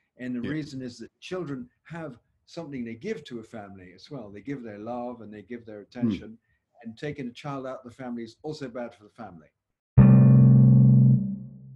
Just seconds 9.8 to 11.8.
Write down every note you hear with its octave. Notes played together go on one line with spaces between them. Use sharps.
C3 G3 A3